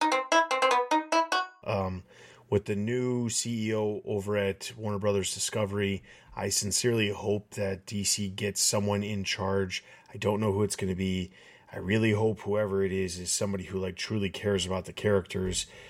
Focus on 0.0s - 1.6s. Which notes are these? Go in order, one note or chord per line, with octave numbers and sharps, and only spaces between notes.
D#4
C4
E4
C4
C4
B3
D#4
E4
F#4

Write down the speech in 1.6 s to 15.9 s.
Um, with the new CEO over at Warner Brothers Discovery, I sincerely hope that DC gets someone in charge. I don't know who it's going to be. I really hope whoever it is is somebody who like truly cares about the characters